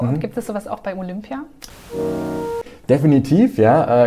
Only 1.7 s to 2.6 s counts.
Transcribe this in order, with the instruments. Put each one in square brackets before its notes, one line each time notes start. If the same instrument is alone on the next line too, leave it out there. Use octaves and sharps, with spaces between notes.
[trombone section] F#2 D#3 A#3 A#4